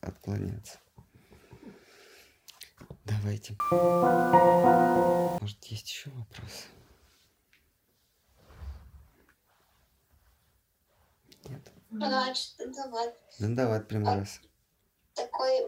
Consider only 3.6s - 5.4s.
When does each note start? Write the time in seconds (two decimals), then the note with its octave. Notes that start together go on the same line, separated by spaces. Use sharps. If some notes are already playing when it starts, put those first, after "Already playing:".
Already playing: D6
3.72 F3
4.02 B3 F4 B4
4.33 F3 A#5
4.64 B3 F4 B4
4.96 F3